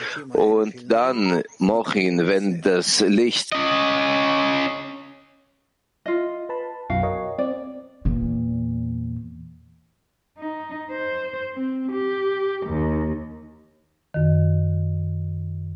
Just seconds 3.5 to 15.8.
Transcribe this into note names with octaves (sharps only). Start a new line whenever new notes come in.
C#4 D#5
F4 D#5
B4 A5 B5
B1 F#2 B2 F#4 F5 G5
A#4 C#5 D#5
C4 D5
E2 A#2
D#4
C5
C4
G4
D#2
F#2 D#3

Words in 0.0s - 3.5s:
Und dann Mochin, wenn das Licht